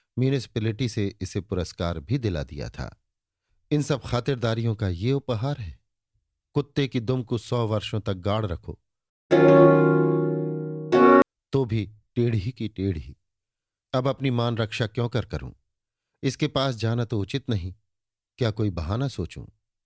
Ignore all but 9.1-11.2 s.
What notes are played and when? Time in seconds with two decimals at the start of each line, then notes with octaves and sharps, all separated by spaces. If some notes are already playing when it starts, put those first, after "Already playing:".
9.31 D#3 F#3 C#4 F4
9.48 F4
10.92 B2 A#3 C#4 F#4